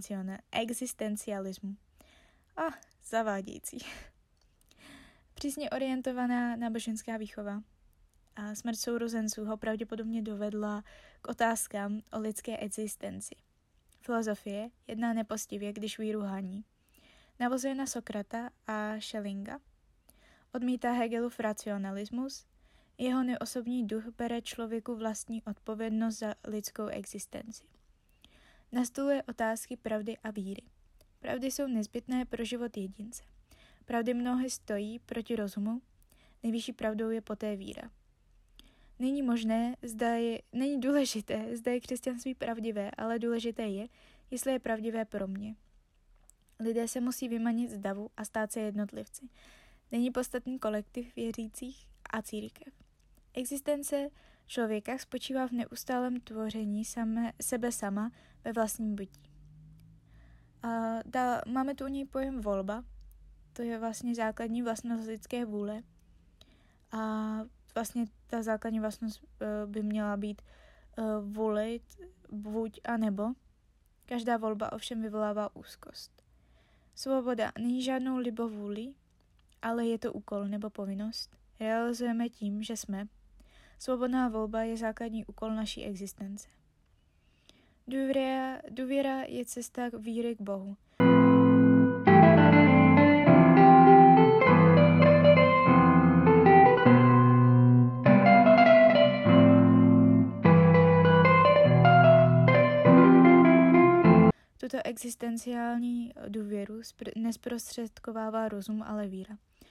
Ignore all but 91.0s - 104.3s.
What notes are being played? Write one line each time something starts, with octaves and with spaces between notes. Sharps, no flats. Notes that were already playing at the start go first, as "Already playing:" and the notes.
Already playing: A2 F3 C4 B4
G2 E3 A3 G4
E4
D4
D4
C4
D4
E2 C3 F3 C4 E4
G4
G4
A4
C5
G2 E3 B3 B4
D5
C5
D5
D5
C5
F2 C3 E3 B3
A4
G4
B4
B4
B2 B3 C5
C3 G3 B3 D5
F5
E5
F5
E5
E5
D5
A2 F3 C4
G2 E3 B4
B4
B4
C5
D5
D5
E2 B2
F5
E5
C5
D5
C3 F3 C4 B4
F4
G4
F4
E4
F4
F2 E3 A3 C4